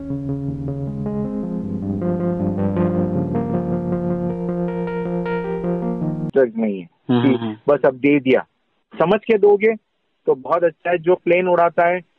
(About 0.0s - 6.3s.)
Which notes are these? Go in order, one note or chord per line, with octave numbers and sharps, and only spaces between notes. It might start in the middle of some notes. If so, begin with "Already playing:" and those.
Already playing: D#2 C#4
C#3
C#3
D#2
C#3
G#3
G#3
C4
F3
G2
G2
F3
F3
G2
G2
F3
A#3
C#3
A#3
F3
F3
F3
F3
A#4
F3
A#4
A#4
F3
A#4
G4
F3
A#3
D#3